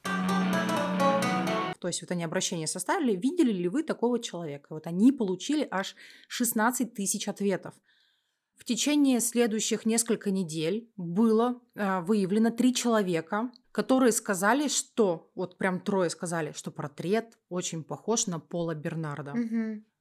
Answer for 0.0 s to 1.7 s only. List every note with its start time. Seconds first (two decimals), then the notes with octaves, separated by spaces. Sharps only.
0.05 F#2 G4
0.23 F#2
0.29 G4
0.41 A3
0.53 E4
0.58 F#2
0.69 E4
0.75 F#2 D4
0.94 A3
1.00 C#4
1.11 F#2
1.22 B3
1.29 E3
1.47 A3 F#4